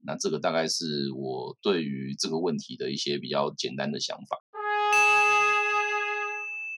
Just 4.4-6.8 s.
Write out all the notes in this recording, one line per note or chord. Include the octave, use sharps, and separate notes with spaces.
G#4
E7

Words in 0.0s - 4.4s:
那这个大概是我对于这个问题的一些比较简单的想法。